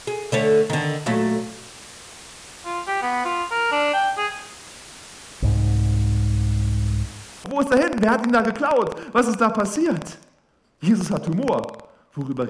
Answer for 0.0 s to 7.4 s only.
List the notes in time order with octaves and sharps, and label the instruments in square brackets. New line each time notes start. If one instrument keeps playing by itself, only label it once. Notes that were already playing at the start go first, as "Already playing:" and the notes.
[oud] G#4
D3 A3 C#5
D3 D#3
A#2 F#3 A3
[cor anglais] F4
G4
B3
F4
A#4
D4
G5
G#4
[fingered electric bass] C2 G#2